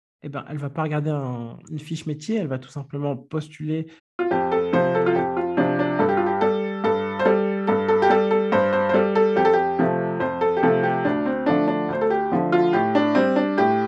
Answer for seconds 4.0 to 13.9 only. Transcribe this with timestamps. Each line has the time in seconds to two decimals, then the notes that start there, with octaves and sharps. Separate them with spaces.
4.19 F4
4.31 F2 G4
4.52 A4
4.73 C3 F3 C5
4.95 A4
5.06 F4
5.15 F2 G4
5.37 F4
5.57 C3 F3 D4
5.79 D4
5.99 G2 A4
6.09 G4
6.17 F4
6.26 G4
6.41 G3 A4
6.84 G2 A4
7.19 C5
7.25 G3 A4
7.67 G2 A4
7.88 A4
8.02 G4
8.10 G3 A4
8.31 A4
8.52 G2 C5
8.73 C5
8.89 C5
8.94 G3 A4
9.15 A4
9.36 F2 G4
9.45 A4
9.53 G4
9.79 C3 F3 A3
10.20 F2 C5
10.41 A4
10.57 G4
10.63 C3 F3 A3 A4
10.83 G4
11.05 D2 D4
11.26 C4
11.46 D3 F3 A3 D4
11.68 D4
11.89 D2 C5
12.01 A4
12.10 G4
12.32 D3 F3 A3
12.52 F4
12.73 A2 G4
12.95 D4
13.15 G3 C4
13.36 D4
13.57 A2 G4